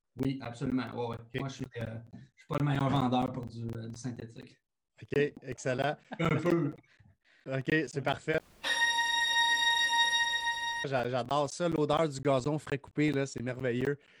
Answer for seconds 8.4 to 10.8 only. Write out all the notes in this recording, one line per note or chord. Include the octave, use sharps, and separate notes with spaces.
A#5 A#6